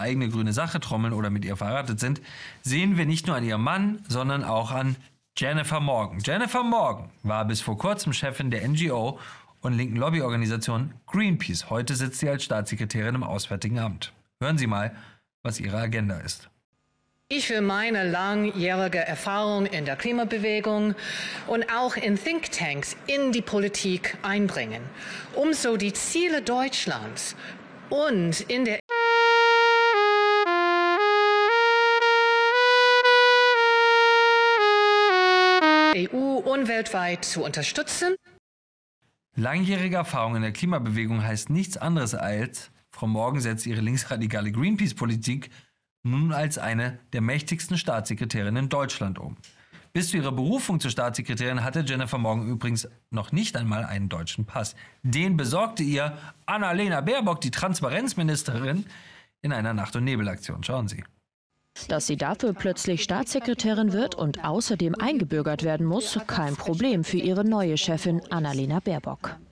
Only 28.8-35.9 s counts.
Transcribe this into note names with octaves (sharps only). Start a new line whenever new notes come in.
A#4
G#4
F4
G#4
A#4
A#4
B4
B4
A#4
G#4
F#4
D#4